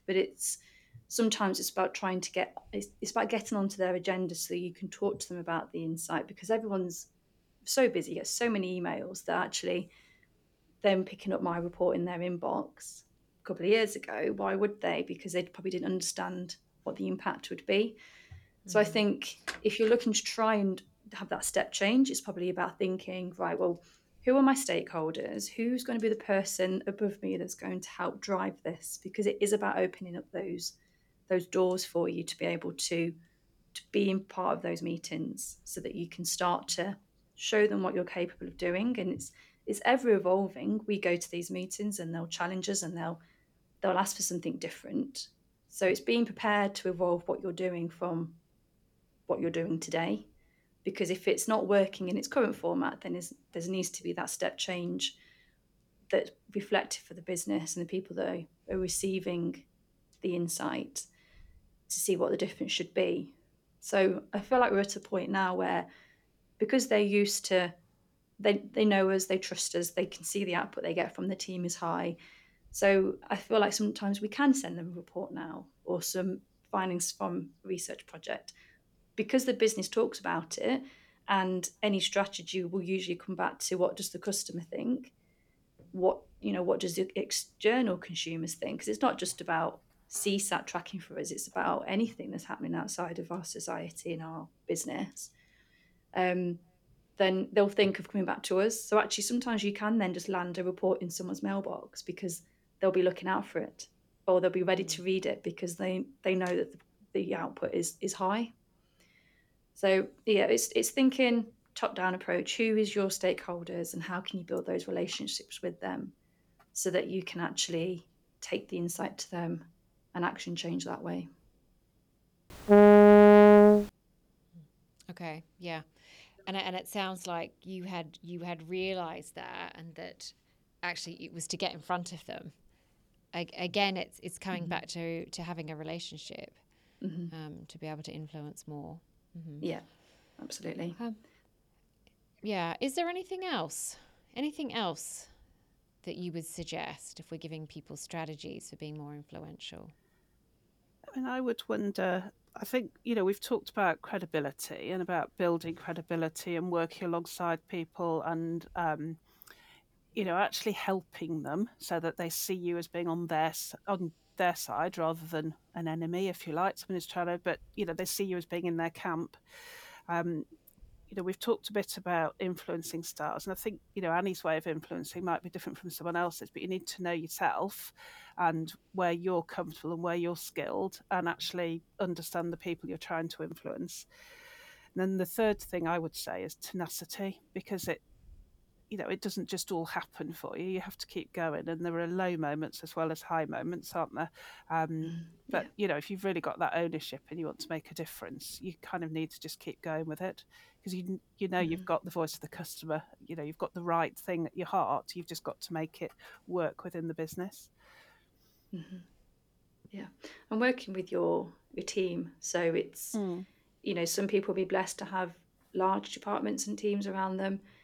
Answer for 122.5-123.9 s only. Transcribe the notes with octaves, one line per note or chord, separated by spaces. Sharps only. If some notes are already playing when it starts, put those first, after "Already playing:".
G#3